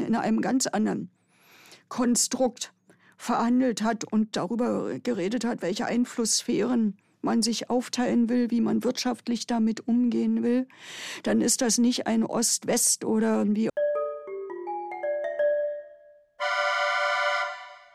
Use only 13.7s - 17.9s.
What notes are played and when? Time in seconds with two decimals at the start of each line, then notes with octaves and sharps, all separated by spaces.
13.77 D5
13.95 A4
14.27 G4
14.50 F4
14.67 G#5
14.91 F#5
15.03 D5
15.24 E5
15.39 D5
16.40 D5 F5 F#5 B5 C6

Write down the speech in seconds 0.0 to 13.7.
in einem ganz anderen Konstrukt verhandelt hat und darüber geredet hat, welche Einflusssphären man sich aufteilen will, wie man wirtschaftlich damit umgehen will, dann ist das nicht ein Ost-West oder wie